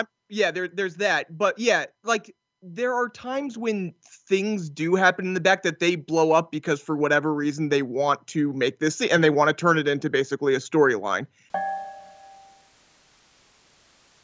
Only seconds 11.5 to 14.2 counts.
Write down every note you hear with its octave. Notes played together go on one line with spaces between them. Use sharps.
D5 D#5 G5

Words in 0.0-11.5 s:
I'm, yeah, there, there's that. But yeah, like there are times when things do happen in the back that they blow up because for whatever reason they want to make this and they want to turn it into basically a storyline.